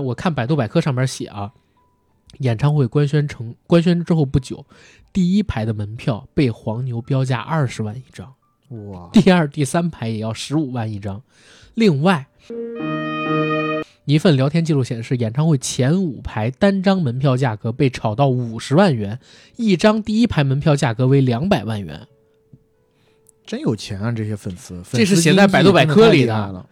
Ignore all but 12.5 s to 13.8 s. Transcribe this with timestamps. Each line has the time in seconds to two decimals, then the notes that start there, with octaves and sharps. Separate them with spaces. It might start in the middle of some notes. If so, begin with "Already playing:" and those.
Already playing: A#3
12.79 D#3 D#5
13.26 D#3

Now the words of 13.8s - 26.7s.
一份聊天记录显示，演唱会前五排单张门票价格被炒到五十万元，一张第一排门票价格为两百万元。真有钱啊！这些粉丝，这是写在百度百科里的。